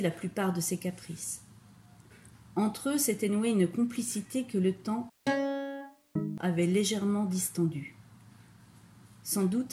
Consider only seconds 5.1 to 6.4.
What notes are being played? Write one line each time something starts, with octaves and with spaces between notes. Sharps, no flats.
C#4
D#3 G#3 D#4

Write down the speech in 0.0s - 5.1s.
la plupart de ses caprices. Entre eux s'était nouée une complicité que le temps